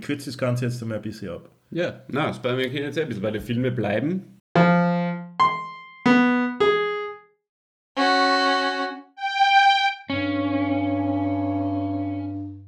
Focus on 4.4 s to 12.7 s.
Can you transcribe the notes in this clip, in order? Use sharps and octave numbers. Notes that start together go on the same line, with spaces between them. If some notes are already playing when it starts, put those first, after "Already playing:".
F3
C6
B3
G#4
C#4 F#4
G5
G2 C#4